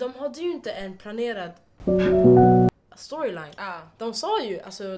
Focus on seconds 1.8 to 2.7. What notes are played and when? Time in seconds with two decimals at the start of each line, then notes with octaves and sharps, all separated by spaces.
1.87 F#3 D5
2.06 F#3
2.12 E5
2.24 B2
2.37 F#5
2.42 F#3